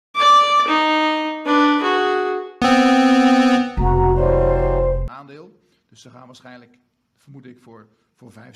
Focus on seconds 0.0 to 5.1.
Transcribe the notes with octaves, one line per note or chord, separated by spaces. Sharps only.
D5 D6
D#4
D4 B4
F#4 G#4
B3 C4
F1 B2 F#4 A#5
E3 F#3 G3 C5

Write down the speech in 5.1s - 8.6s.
aandeel. Dus ze gaan waarschijnlijk, vermoed ik, voor, voor 5,